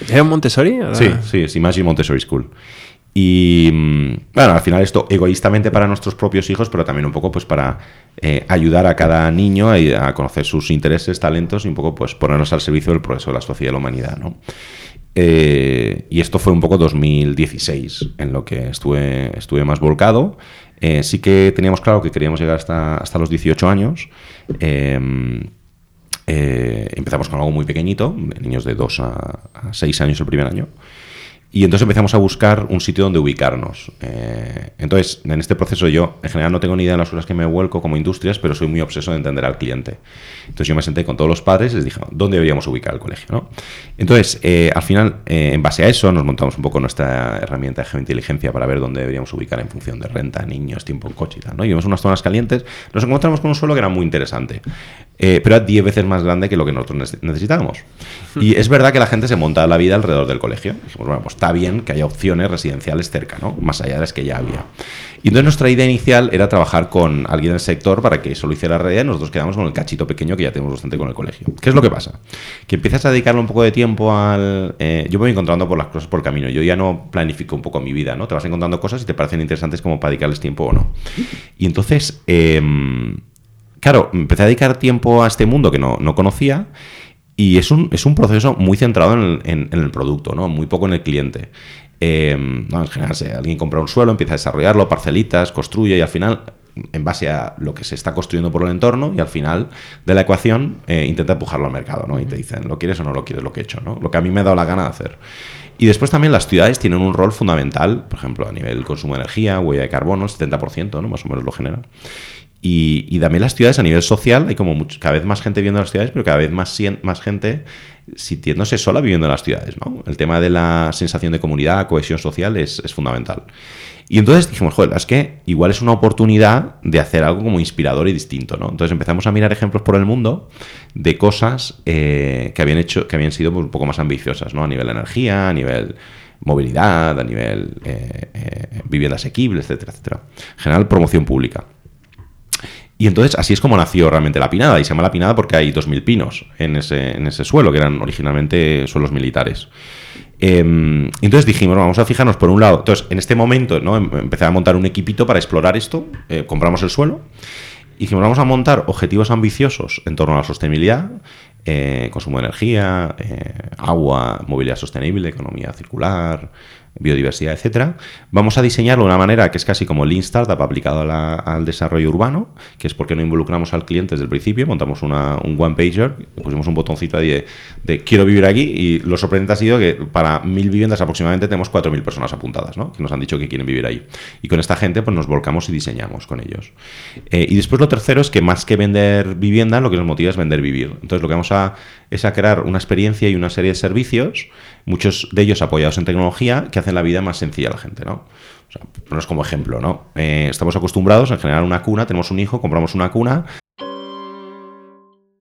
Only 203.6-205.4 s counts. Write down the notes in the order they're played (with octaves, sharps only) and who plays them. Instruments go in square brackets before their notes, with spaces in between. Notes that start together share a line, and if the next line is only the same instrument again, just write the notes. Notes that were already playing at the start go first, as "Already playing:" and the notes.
[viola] G3 [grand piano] C#4 B4 C#5 [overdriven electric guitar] C6